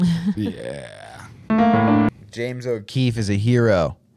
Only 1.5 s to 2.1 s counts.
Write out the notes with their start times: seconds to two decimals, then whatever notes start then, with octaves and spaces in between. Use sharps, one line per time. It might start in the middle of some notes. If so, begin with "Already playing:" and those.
Already playing: A3
1.58 A#3
1.73 A2
1.88 D4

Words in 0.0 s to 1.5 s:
yeah.